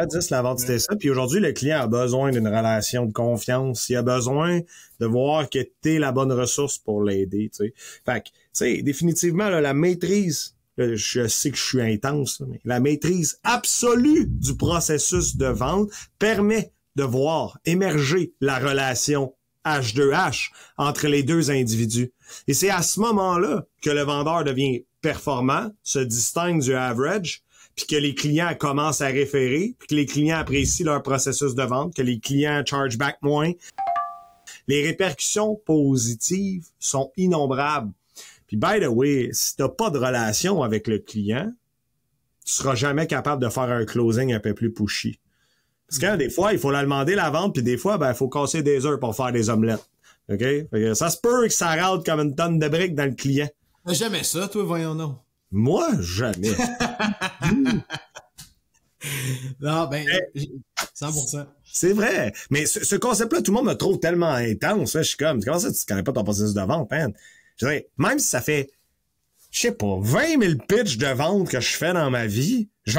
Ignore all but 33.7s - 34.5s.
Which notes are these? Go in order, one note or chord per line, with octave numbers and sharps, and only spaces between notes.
G5
F5
D6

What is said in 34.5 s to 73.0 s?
Les répercussions positives sont innombrables. Puis, by the way, si t'as pas de relation avec le client, tu seras jamais capable de faire un closing un peu plus pushy. Parce que des fois, il faut la demander la vente, puis des fois, ben, il faut casser des heures pour faire des omelettes. OK? ça se peut que ça râle comme une tonne de briques dans le client. Jamais ça, toi, voyons non. Moi, jamais. non, ben, 100%. C'est vrai. Mais ce, concept-là, tout le monde me trouve tellement intense. Je suis comme, comment ça, tu connais pas ton processus de vente, man? Je même si ça fait, je sais pas, 20 000 pitches de vente que je fais dans ma vie, j'ai